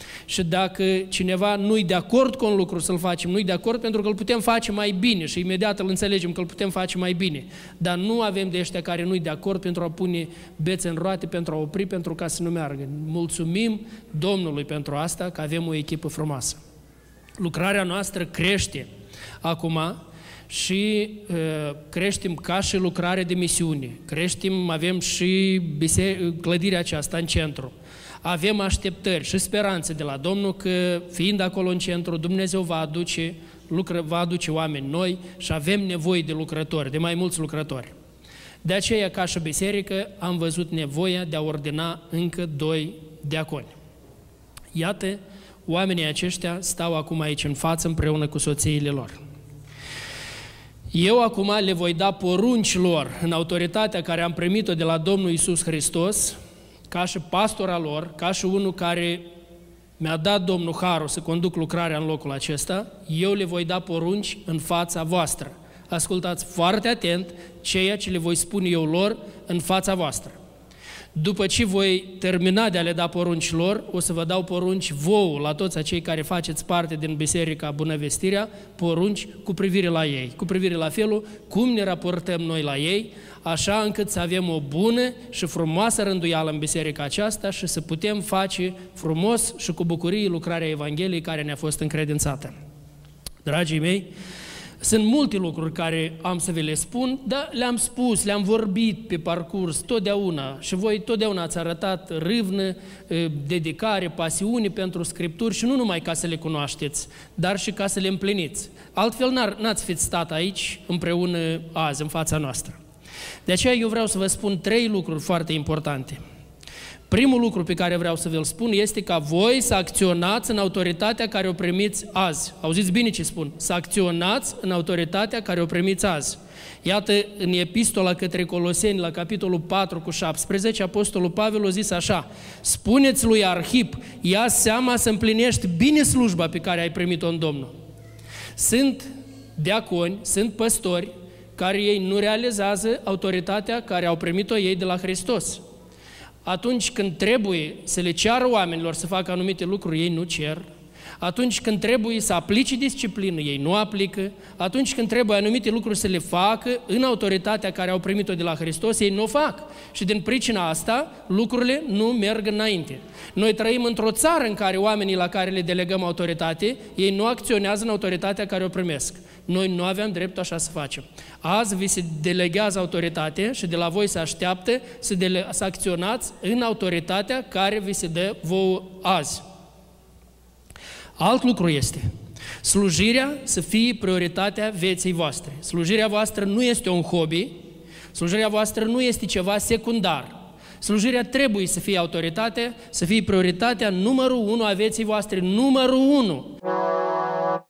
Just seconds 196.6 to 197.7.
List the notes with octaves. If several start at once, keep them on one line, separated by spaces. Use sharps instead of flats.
E3 F#3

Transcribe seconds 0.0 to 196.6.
Și dacă cineva nu-i de acord cu un lucru să-l facem, nu-i de acord pentru că îl putem face mai bine și imediat îl înțelegem că îl putem face mai bine. Dar nu avem de ăștia care nu-i de acord pentru a pune bețe în roate, pentru a opri, pentru ca să nu meargă. Mulțumim Domnului pentru asta, că avem o echipă frumoasă. Lucrarea noastră crește acum și uh, creștem ca și lucrare de misiune. Creștem, avem și clădirea aceasta în centru avem așteptări și speranțe de la Domnul că, fiind acolo în centru, Dumnezeu va aduce, lucră, va aduce oameni noi și avem nevoie de lucrători, de mai mulți lucrători. De aceea, ca și biserică, am văzut nevoia de a ordina încă doi diaconi. Iată, oamenii aceștia stau acum aici în față împreună cu soțiile lor. Eu acum le voi da porunci lor în autoritatea care am primit-o de la Domnul Isus Hristos, ca și pastora lor, ca și unul care mi-a dat Domnul Harul să conduc lucrarea în locul acesta, eu le voi da porunci în fața voastră. Ascultați foarte atent ceea ce le voi spune eu lor în fața voastră. După ce voi termina de a le da porunci lor, o să vă dau porunci vouă la toți acei care faceți parte din Biserica Bunăvestirea, porunci cu privire la ei, cu privire la felul cum ne raportăm noi la ei, așa încât să avem o bună și frumoasă rânduială în biserica aceasta și să putem face frumos și cu bucurie lucrarea Evangheliei care ne-a fost încredințată. Dragii mei, sunt multe lucruri care am să vi le spun, dar le-am spus, le-am vorbit pe parcurs totdeauna și voi totdeauna ați arătat râvnă, dedicare, pasiune pentru Scripturi și nu numai ca să le cunoașteți, dar și ca să le împliniți. Altfel n-ați fi stat aici împreună azi, în fața noastră. De aceea eu vreau să vă spun trei lucruri foarte importante. Primul lucru pe care vreau să vi-l spun este ca voi să acționați în autoritatea care o primiți azi. Auziți bine ce spun? Să acționați în autoritatea care o primiți azi. Iată, în epistola către Coloseni, la capitolul 4 cu 17, Apostolul Pavel a zis așa, Spuneți lui Arhip, ia seama să împlinești bine slujba pe care ai primit-o în Domnul. Sunt deaconi, sunt păstori, care ei nu realizează autoritatea care au primit-o ei de la Hristos. Atunci când trebuie să le ceară oamenilor să facă anumite lucruri, ei nu cer. Atunci când trebuie să aplice disciplină, ei nu aplică. Atunci când trebuie anumite lucruri să le facă în autoritatea care au primit-o de la Hristos, ei nu o fac. Și din pricina asta, lucrurile nu merg înainte. Noi trăim într-o țară în care oamenii la care le delegăm autoritate, ei nu acționează în autoritatea care o primesc. Noi nu aveam dreptul așa să facem. Azi vi se delegează autoritate și de la voi se așteaptă să, dele- să acționați în autoritatea care vi se dă vouă azi. Alt lucru este, slujirea să fie prioritatea vieții voastre. Slujirea voastră nu este un hobby, slujirea voastră nu este ceva secundar. Slujirea trebuie să fie autoritate, să fie prioritatea numărul unu a vieții voastre, numărul unu.